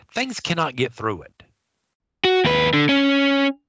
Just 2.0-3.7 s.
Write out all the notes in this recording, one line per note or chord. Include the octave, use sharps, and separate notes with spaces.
F#4
D#2 B4
D3
C#4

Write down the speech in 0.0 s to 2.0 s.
things cannot get through it.